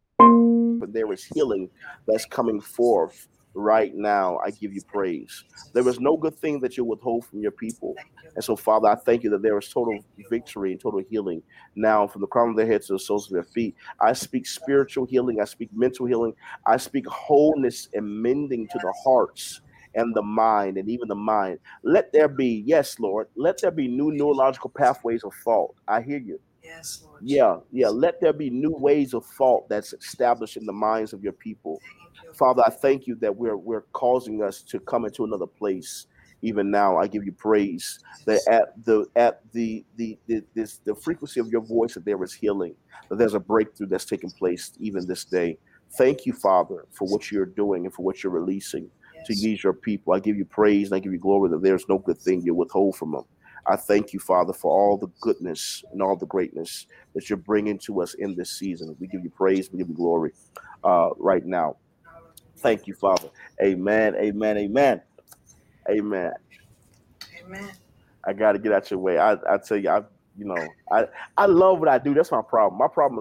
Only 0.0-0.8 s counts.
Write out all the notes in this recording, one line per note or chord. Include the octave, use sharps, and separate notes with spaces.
A#3 C6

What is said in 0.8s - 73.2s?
and there is healing that's coming forth right now. I give you praise. There is no good thing that you withhold from your people. And so, Father, I thank you that there is total victory and total healing now from the crown of their heads to the soles of their feet. I speak spiritual healing. I speak mental healing. I speak wholeness and mending to the hearts and the mind and even the mind. Let there be, yes, Lord, let there be new neurological pathways of thought. I hear you. Yes, Lord. Yeah, yeah. Let there be new ways of thought that's established in the minds of your people. Father, I thank you that we're we're causing us to come into another place. Even now, I give you praise that at the at the the the this the frequency of your voice that there is healing, that there's a breakthrough that's taking place even this day. Thank you, Father, for what you're doing and for what you're releasing to these your people. I give you praise and I give you glory that there's no good thing you withhold from them. I thank you, Father, for all the goodness and all the greatness that you're bringing to us in this season. We give you praise, we give you glory uh, right now. Thank you, Father. Amen, amen, amen, amen. Amen. I got to get out your way. I, I tell you, I, you know, I, I love what I do. That's my problem. My problem